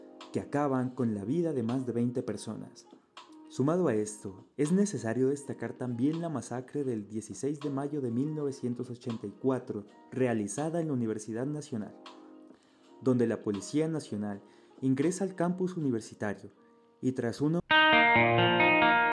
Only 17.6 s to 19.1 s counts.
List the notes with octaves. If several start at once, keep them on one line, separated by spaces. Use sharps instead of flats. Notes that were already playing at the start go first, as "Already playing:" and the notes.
D#4
A#3
A#2
F3
D#4
A#3